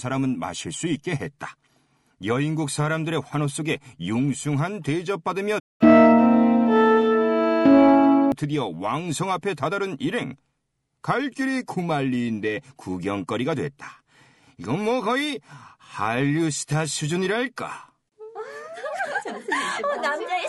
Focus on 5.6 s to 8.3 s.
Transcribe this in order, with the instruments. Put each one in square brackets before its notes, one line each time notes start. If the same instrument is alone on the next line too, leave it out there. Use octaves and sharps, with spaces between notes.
[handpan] A#3 D#4 [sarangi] E5
[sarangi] C4
A4
E4
[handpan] C#4